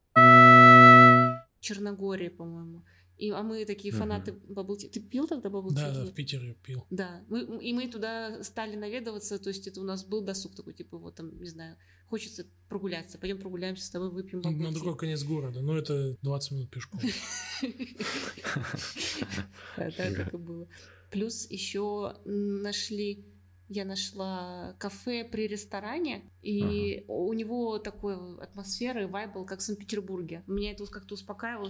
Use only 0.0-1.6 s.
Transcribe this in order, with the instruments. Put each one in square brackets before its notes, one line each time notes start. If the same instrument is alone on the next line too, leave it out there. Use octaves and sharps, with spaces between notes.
[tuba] B2 [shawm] E5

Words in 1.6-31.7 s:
Черногории, по-моему. И, а мы такие фанаты Bubble Tea. Ты пил тогда Tea? Да, да, в Питере пил. Да, мы, и мы туда стали наведываться, то есть это у нас был досуг такой, типа, вот там, не знаю, хочется прогуляться, пойдем прогуляемся с тобой, выпьем Ну, bubble На tea». другой конец города, но это 20 минут пешком. Да, так и было. Плюс еще нашли, я нашла кафе при ресторане, и у него такой атмосфера и вайб был, как в Санкт-Петербурге. Меня это как-то успокаивало,